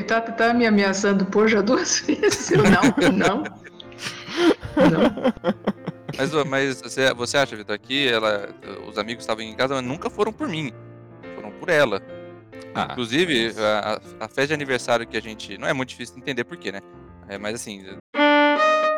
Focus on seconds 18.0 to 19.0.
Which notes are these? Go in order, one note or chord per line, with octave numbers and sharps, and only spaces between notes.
D4
D#5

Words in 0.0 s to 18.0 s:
tá, tá me ameaçando por já duas vezes. Eu, não, não. Não. Mas, mas você, você acha, Vitor, aqui ela, os amigos estavam em casa, mas nunca foram por mim. Foram por ela. Ah, Inclusive, a, a festa de aniversário que a gente. Não é muito difícil de entender por quê, né? É, mas assim,